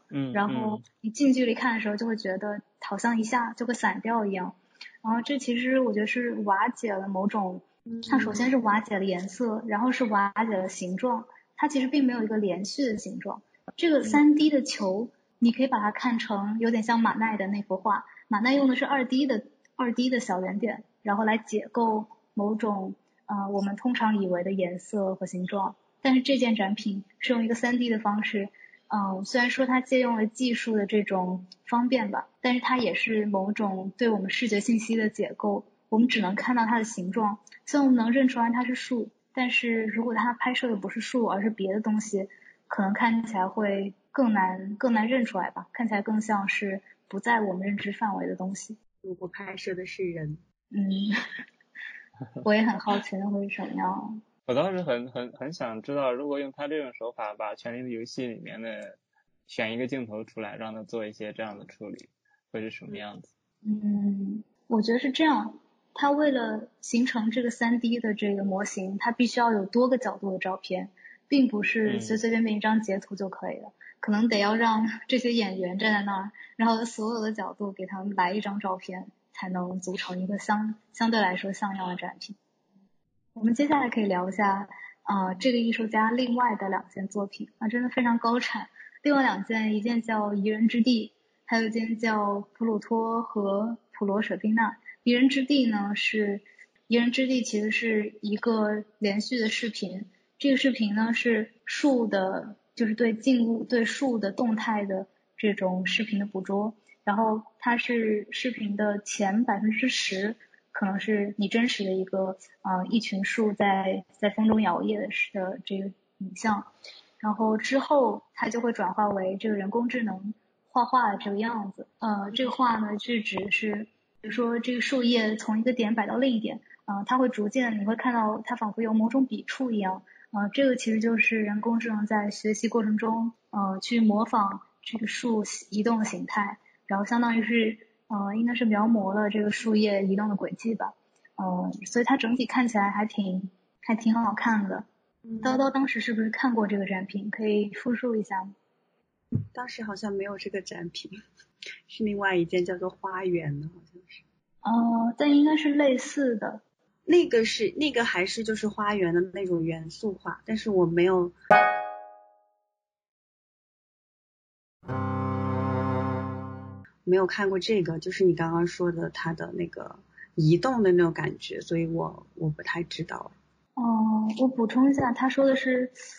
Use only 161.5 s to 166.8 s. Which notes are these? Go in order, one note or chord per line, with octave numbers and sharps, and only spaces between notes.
D#5 F#5 G#5
G2 C3